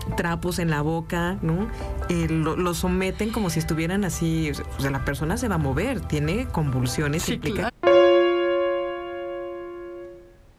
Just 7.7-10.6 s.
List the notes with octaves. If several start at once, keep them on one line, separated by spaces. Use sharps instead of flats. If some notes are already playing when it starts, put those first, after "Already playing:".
F4 C#5